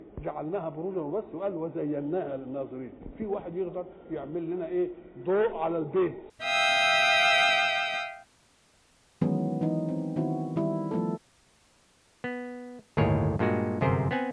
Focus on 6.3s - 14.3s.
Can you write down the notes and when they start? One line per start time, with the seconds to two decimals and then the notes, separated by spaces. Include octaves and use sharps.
6.43 E5 F5 G5 D#6 E6
9.21 D#3 E3 F#3 G#3 B3 C#4
9.61 E3 D#4
9.89 C4
10.16 D#3 B3 C4 E4 F#4
10.56 D#3 G3 E4
10.91 F3 A3 B3 A4
12.24 B3
12.97 G1 D#2 A2 G#4 A#4 C#5
13.39 G2 A#2 G#3 F#4
13.81 G1 F#2 C3 G#4 A#4 C5
14.11 B3 C4 F#5 G#5